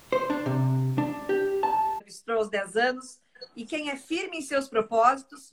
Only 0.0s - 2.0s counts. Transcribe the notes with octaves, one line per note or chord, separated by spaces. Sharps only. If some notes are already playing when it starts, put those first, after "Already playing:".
C5
D4
C3
D4
G4
A5